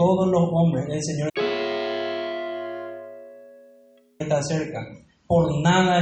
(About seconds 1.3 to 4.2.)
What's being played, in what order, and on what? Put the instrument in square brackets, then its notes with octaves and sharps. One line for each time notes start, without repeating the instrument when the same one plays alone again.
[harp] B3 G#4 [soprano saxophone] F4 [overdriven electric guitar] C#5 E5